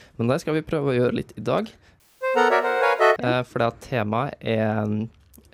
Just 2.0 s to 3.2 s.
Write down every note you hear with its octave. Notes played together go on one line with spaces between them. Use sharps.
C5
B3 A4 A#4 F#5 A#5
F#4 A#4 C#5 D5 E5
A#4 C5 F#5
A#4 B4 C#5 F5 G#5
F#4 A4 D#5 E5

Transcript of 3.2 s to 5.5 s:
for temaet er